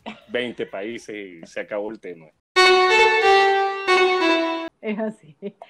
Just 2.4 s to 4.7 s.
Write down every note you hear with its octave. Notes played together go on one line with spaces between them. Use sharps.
F#4
A4
G4
F#4
E4